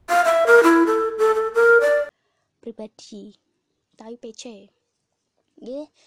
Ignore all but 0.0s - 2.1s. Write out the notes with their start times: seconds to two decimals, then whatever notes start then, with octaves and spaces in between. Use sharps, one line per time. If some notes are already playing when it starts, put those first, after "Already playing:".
0.10 F5
0.25 E5
0.47 A#4
0.63 E4
0.87 A4
1.18 A4
1.35 A4
1.54 A#4
1.81 D5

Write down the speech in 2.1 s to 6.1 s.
pribadi utawi PC. Nggih